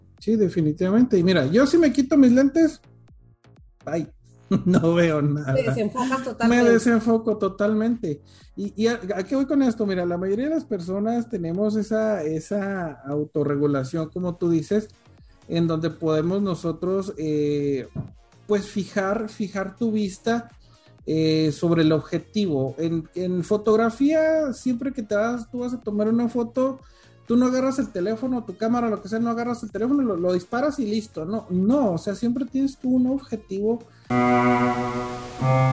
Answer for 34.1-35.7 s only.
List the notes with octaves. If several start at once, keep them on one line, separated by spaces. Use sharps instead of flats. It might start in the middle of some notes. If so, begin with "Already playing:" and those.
Already playing: B2
C3